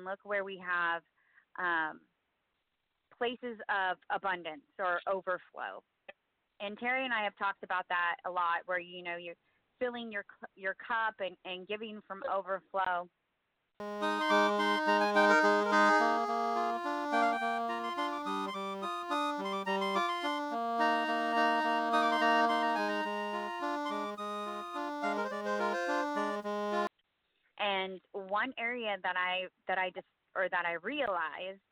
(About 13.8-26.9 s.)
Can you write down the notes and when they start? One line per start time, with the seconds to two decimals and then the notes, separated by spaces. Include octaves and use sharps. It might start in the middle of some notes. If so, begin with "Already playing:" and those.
Already playing: G#3
14.02 D#4 D#6
14.20 C6
14.30 G#3 D6
14.59 D#4 C6
14.87 G#3 A#5
15.00 G#5
15.15 D#4 G5
15.29 A#4
15.43 G#3 G#4
15.65 A#4
15.71 D#4 G#4
16.00 A#3
16.28 A#3
16.56 F4
16.84 D4
17.12 A#3 G5
17.22 F5
17.32 G5
17.41 A#3
17.69 F4 A#5
17.83 C6
17.97 D4 C6
18.12 D6
18.26 G3 D#6
18.47 C6
18.54 G3 D6
18.82 F4 D#6
19.10 D4 D#6
19.38 G3
19.44 C6
19.52 D6
19.66 G3 A#5
19.81 C6
19.95 F4 D6
20.08 C6
20.23 D4
20.51 A#3
20.79 D#4 A#5
21.08 A#3
21.36 D#4
21.64 A#3
21.92 D#4 D#6
22.02 D6
22.11 C6
22.20 A#3 A#5
22.49 D#4 C6
22.62 A#5
22.75 G#3 G#5
22.88 A#5
23.05 G#3
23.33 F4
23.62 D4
23.85 C6
23.90 G#3 D6
24.18 G#3 D#6
24.46 F4
24.74 D4
25.02 G#3 F5
25.17 A#4
25.24 C5
25.31 G#3 D5
25.45 C5
25.59 F4 A#4
25.73 C5
25.88 D4
26.16 G#3 D5
26.44 G#3
26.72 F4